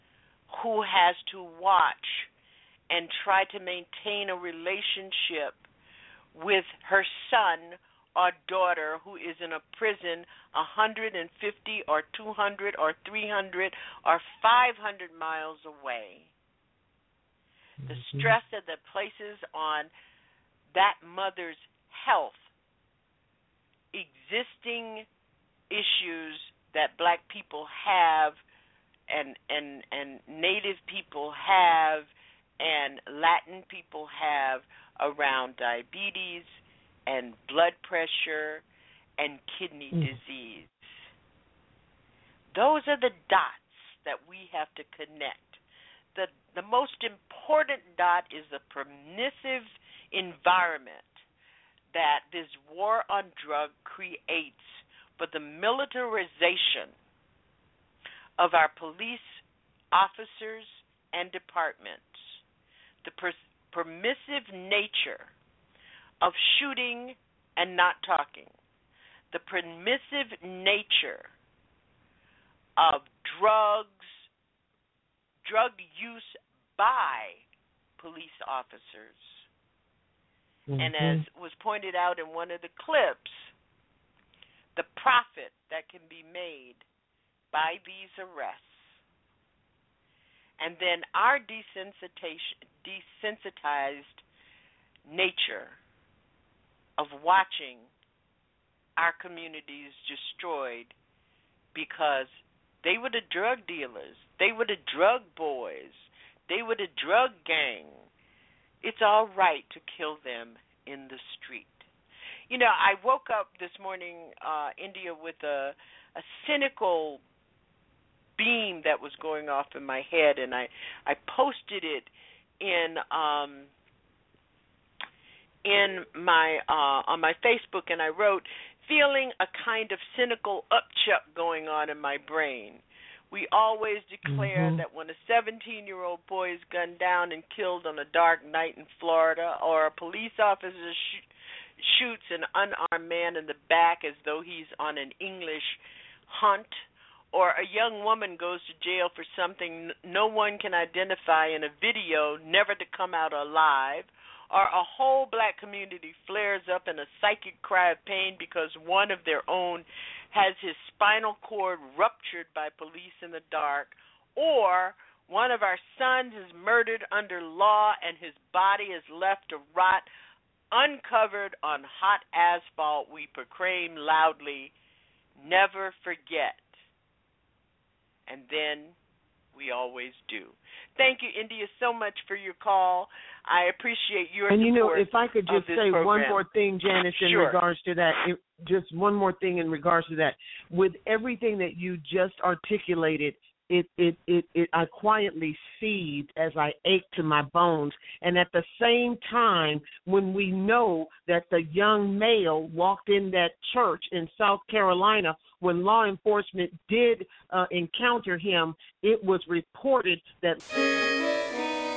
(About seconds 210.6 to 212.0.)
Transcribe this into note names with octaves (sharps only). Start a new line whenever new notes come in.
C#4 G#4 A#4 D#5 G#6
E4 D5
B3 D#4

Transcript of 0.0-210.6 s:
who has to watch and try to maintain a relationship with her son or daughter who is in a prison 150 or 200 or 300 or 500 miles away. The mm-hmm. stress that that places on that mother's health, existing issues that black people have and and and native people have and Latin people have around diabetes and blood pressure and kidney Mm. disease. Those are the dots that we have to connect. The the most important dot is the permissive environment that this war on drug creates for the militarization of our police officers and departments. The per- permissive nature of shooting and not talking. The permissive nature of drugs, drug use by police officers. And mm-hmm. as was pointed out in one of the clips, the profit that can be made by these arrests. And then our desensitization, desensitized nature of watching our communities destroyed because they were the drug dealers, they were the drug boys, they were the drug gang. It's all right to kill them in the street. You know, I woke up this morning, uh, India, with a a cynical beam that was going off in my head, and I I posted it in um in my uh on my Facebook, and I wrote, feeling a kind of cynical upchuck going on in my brain. We always declare Mhm. that when a 17 year old boy is gunned down and killed on a dark night in Florida, or a police officer sh- shoots an unarmed man in the back as though he's on an English hunt, or a young woman goes to jail for something no one can identify in a video, never to come out alive, or a whole black community flares up in a psychic cry of pain because one of their own has his spinal cord ruptured by police in the dark, or one of our sons is murdered under law and his body is left to rot uncovered on hot asphalt, we proclaim loudly, never forget. And then we always do. Thank you, India, so much for your call. I appreciate your and you know, if I could just say program. one more thing, Janice, in Sure. regards to that, it, just one more thing in regards to that. With everything that you just articulated, it it it, it I quietly seethed as I ached to my bones, and at the same time, when we know that the young male walked in that church in South Carolina, when law enforcement did uh, encounter him, it was reported that